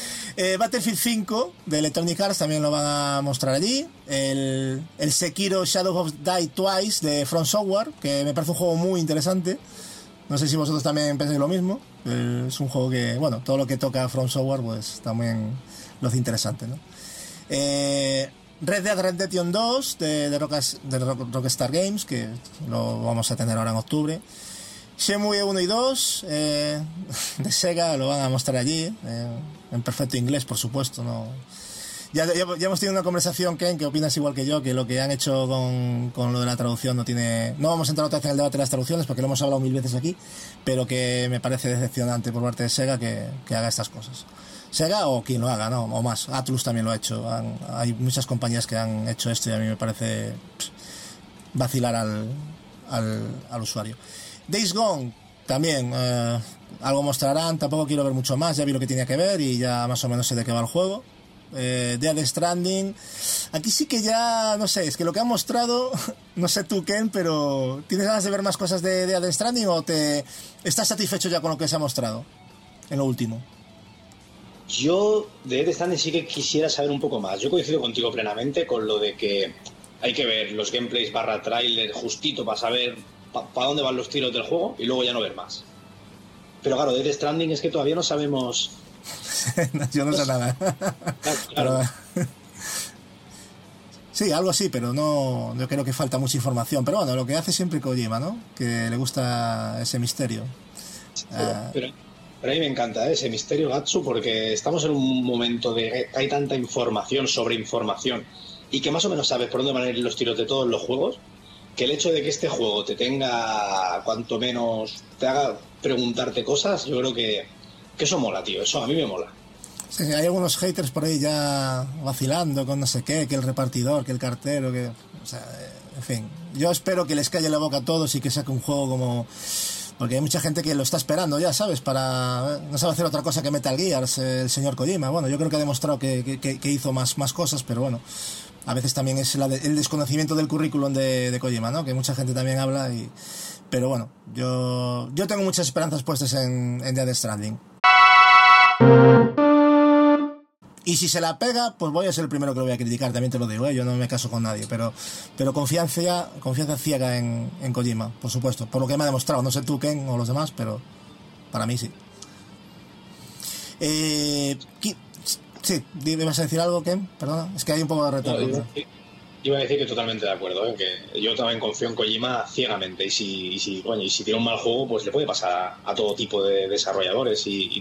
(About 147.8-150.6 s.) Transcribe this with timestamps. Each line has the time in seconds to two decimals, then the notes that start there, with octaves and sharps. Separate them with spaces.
147.84 F#5 B5 C#6 E6
148.80 C3 A#3
149.38 D4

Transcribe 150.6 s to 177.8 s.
Y si se la pega, pues voy a ser el primero que lo voy a criticar, también te lo digo, ¿eh? yo no me caso con nadie, pero, pero confianza, confianza ciega en, en Kojima, por supuesto, por lo que me ha demostrado, no sé tú, Ken, o los demás, pero para mí sí. Eh, sí, ¿me vas a decir algo, Ken? Perdona, es que hay un poco de retorno. No, iba, a decir que totalmente de acuerdo, ¿eh? que yo también confío en Kojima ciegamente y si, y si, coño, y si tiene un mal juego, pues le puede pasar a, a todo tipo de desarrolladores y, y